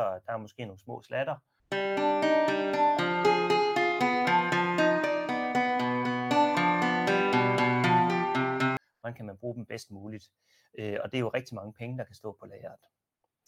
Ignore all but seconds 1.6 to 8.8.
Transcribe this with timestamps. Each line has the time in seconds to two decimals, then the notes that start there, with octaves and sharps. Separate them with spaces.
1.72 G3
1.97 D4
2.22 D#4
2.48 G3
2.73 D4
2.98 F3
3.25 G#4
3.50 G#4
3.76 F4
4.01 B3
4.27 F3
4.52 F3
4.78 D#4
5.04 D5
5.29 B3
5.55 B3
5.79 B2
6.05 B3
6.31 D4
6.57 F3
6.82 B3
7.07 G3
7.33 B2
7.58 B2
7.84 F3
8.10 G4
8.35 C3
8.60 C3